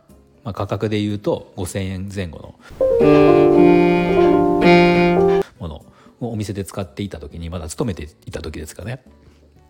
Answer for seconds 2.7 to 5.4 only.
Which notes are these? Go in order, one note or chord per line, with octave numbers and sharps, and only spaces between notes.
C5
A#4
D3 G4
G4
F4
F4
F3 D4
G4
F4
D4
F4
F3
G4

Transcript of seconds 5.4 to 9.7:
ものをお店で使っていた時にまだ勤めていた時ですかね、